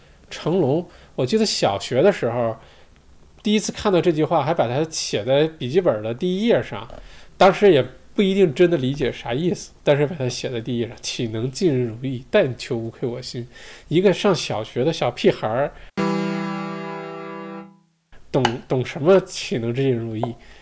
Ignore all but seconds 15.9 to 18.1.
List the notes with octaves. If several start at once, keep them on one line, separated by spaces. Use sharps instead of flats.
E3 G3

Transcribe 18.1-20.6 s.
懂懂什么？岂能尽人如意？